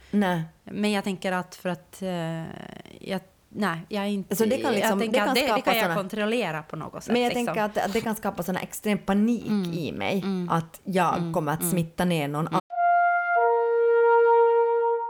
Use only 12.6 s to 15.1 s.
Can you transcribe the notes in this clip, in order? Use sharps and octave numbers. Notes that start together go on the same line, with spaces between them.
F5
A#4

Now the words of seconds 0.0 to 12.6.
Nej. Men jag tänker att för att... eh, jag, nej, jag är inte... Så det kan liksom- jag tänker det kan att det, det kan jag såna- kontrollera på något sätt. Men jag liksom. tänker att, att det kan skapa sån extrem panik Mm. i mig. Att jag kommer att smitta ner någon Mm.